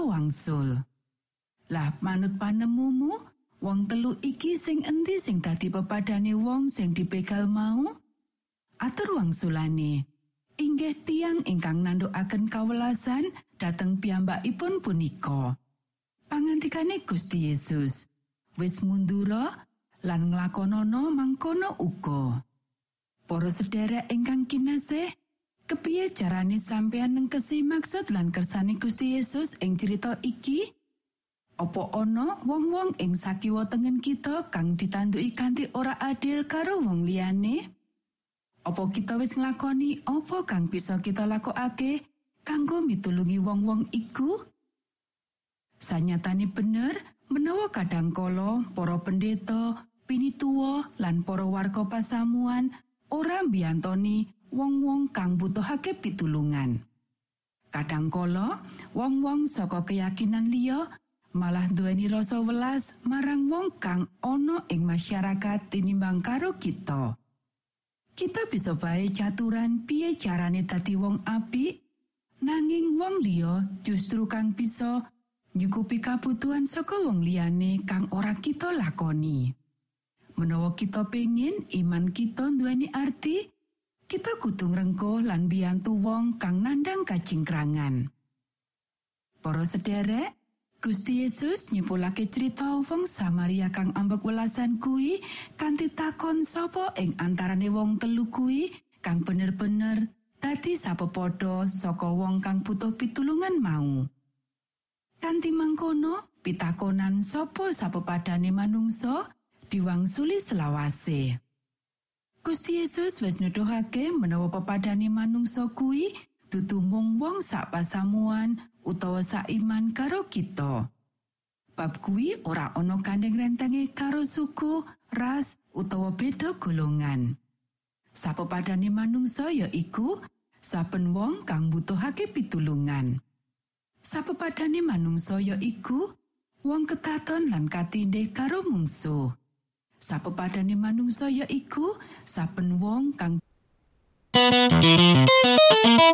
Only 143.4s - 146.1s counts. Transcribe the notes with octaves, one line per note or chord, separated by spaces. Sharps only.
B3
B3
E2
E3
F3
C3
C5
B3
D#5
A4
A#3
E4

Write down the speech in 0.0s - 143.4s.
wangsul. Lah manut panemumu, Wong telu iki sing endi sing dadi pepadane wong sing dipegal mau? Atur wangsulane. Inggih tiang ingkang nandukaken kawelasan dhateng piyambakipun punika. Pangantikane Gusti Yesus, wis mundura lan nglakonana mangkono uga. Para sedherek ingkang kinasih, kepiye carane sampeyan nengkesi maksud lan kersane Gusti Yesus ing cerita iki? Opo ana wong-wong ing sakiwa tengen kita kang ditanduki kanthi ora adil karo wong liyane? Opo kita wis nglakoni apa kang bisa kita lakokake kanggo mitulungi wong-wong iku? Sanyatane bener menawa kadangkala para pendeta, pinituwa lan para warga pasamuan ora mbiyantoni wong-wong kang butuhake pitulungan. Kadangkala wong-wong saka keyakinan liya malah duweni rasa welas marang wong kang ana ing masyarakat tinimbang karo kita. Kita bisa bae caturan piye carane dadi wong apik, nanging wong liya justru kang bisa nyukupi kabutuhan saka wong liyane kang ora kita lakoni. Menawa kita pengin iman kita duweni arti, kita kudu ngrengko lan biyantu wong kang nandang kacingkrangan. Para sederek, Gusti Yesus nyepulake cerita wong Samaria kang ambek welasan kuwi kanthi takon sapa ing antarane wong telu kuwi kang bener-bener dadi sapepodo saka wong kang butuh pitulungan mau. Kanthi mangkono, pitakonan sapa sapepadane manungsa diwangsuli selawase. Gusti Yesus wis nuduhake menawa pepadane manungsa kuwi dudu mung wong sak pasamuan utawa sak iman karo kita. Bab kuwi ora ana kandeng rentenge karo suku, ras utawa beda golongan. Sapepadane manungsa ya iku saben wong kang butuhake pitulungan. Sapepadane manungsa ya iku wong ketaton lan katindhe karo mungsuh. Sapepadane manungsa ya iku saben wong kang